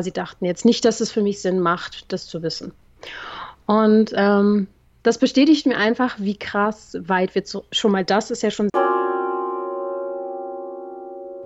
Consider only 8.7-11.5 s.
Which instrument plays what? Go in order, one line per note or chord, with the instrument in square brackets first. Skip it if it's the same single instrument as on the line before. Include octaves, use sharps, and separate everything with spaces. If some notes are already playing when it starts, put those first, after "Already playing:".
[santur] C4 C#4 D5 [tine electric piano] F4 F#4 A#4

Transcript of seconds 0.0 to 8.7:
Sie dachten jetzt nicht, dass es für mich Sinn macht, das zu wissen. Und ähm, das bestätigt mir einfach, wie krass weit wir zu, schon mal das ist ja schon